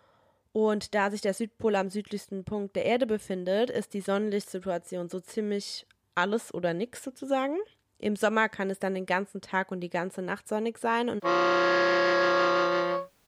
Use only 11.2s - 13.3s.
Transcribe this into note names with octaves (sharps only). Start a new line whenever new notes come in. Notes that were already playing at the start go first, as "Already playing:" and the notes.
F3 C#5